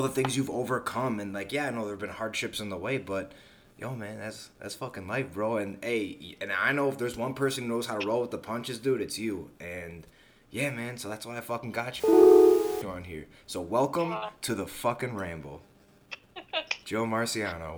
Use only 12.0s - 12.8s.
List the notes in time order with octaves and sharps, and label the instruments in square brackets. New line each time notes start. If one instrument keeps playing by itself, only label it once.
[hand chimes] A4
E4
F#4
G#4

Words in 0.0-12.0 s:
the things you've overcome and like yeah i know there have been hardships in the way but yo man that's that's fucking life bro. And hey and i know if there's one person who knows how to roll with the punches dude it's you. And yeah man so that's why i fucking got